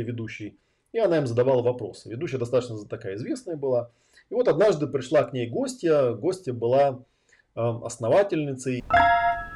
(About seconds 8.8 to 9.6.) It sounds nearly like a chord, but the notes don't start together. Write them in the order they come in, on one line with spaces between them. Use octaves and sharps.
E6 F5 G#6 A#5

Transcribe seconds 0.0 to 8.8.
ведущей, и она им задавала вопросы. Ведущая достаточно такая известная была. И вот однажды пришла к ней гостья, гостья была э, основательницей